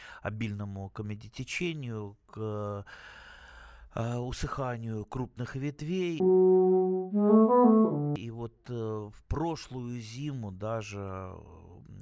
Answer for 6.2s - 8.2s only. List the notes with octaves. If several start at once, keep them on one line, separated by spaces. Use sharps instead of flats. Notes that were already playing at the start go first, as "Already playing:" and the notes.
Already playing: F#3
G#3
A3
B3
A3
E3
D3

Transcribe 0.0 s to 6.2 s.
обильному комедитечению, к усыханию крупных ветвей.